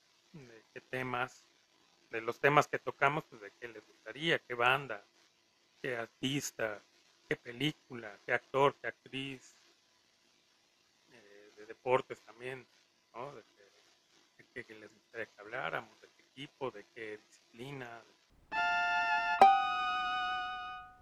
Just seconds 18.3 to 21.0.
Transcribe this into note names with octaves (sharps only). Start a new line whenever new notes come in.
F5 A5
F#5 G5 D#6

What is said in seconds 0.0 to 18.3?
de qué temas, de los temas que tocamos, pues de qué les gustaría, qué banda, qué artista, qué película, qué actor, qué actriz, deportes también, ¿no? De, qué les gustaría que habláramos, de qué equipo, de qué disciplina,